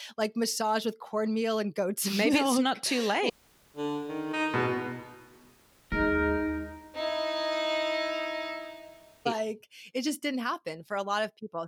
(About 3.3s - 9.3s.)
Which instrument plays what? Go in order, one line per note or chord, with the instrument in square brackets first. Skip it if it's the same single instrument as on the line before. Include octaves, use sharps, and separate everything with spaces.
[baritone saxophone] D3
D#3
D#4
[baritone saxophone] E2 [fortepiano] B2
[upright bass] D#2 [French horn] G#3 [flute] D#4 [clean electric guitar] A#4
[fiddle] D#4 E4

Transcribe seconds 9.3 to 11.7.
Like it just didn't happen for a lot of people.